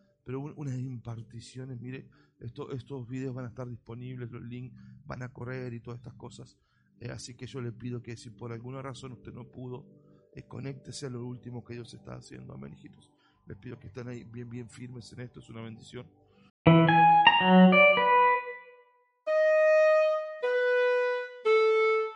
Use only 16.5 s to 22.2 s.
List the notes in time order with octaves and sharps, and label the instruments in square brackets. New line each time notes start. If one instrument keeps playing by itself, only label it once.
[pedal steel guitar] E3
G#5
A#5
F#3
D5
B4
[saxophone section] D#5
B4
A4